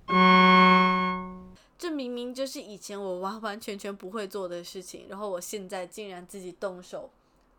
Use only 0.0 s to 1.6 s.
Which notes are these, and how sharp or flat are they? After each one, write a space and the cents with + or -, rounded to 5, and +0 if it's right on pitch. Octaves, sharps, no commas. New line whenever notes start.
F#3 +0 C#6 -30